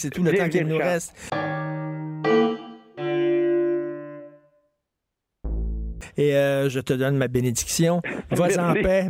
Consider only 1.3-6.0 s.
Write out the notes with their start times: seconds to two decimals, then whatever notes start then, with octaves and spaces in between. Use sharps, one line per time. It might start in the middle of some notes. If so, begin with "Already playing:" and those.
1.32 D#3 G4 C#5 D5
2.24 E3 A#3 G4 A4
2.97 D3 F4
5.44 A1